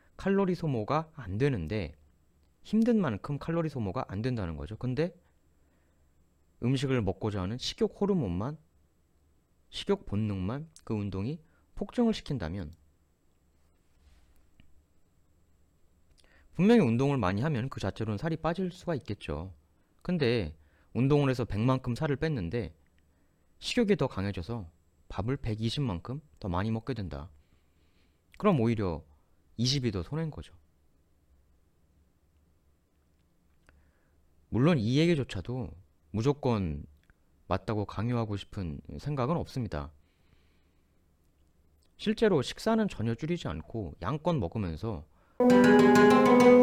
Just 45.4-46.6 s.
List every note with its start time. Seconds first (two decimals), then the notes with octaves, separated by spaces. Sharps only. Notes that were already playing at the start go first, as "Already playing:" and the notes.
Already playing: B3
45.50 G3
45.64 G#3
45.79 G#3
45.95 G#3
46.10 C4
46.25 B3
46.40 B3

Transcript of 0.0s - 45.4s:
칼로리 소모가 안 되는데 힘든 만큼 칼로리 소모가 안 된다는 거죠. 근데 음식을 먹고자 하는 식욕 호르몬만, 식욕 본능만 그 운동이 폭증을 시킨다면 분명히 운동을 많이 하면 그 자체로는 살이 빠질 수가 있겠죠. 근데 운동을 해서 100만큼 살을 뺐는데 식욕이 더 강해져서 밥을 120만큼 더 많이 먹게 된다. 그럼 오히려 20이 더 손해인 거죠. 물론 이 얘기조차도 무조건 맞다고 강요하고 싶은 생각은 없습니다. 실제로 식사는 전혀 줄이지 않고 양껏 먹으면서